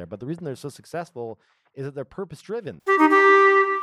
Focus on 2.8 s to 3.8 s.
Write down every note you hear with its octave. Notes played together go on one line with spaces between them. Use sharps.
G4
D#4
G4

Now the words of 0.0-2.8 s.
But the reason they're so successful is that they're purpose driven.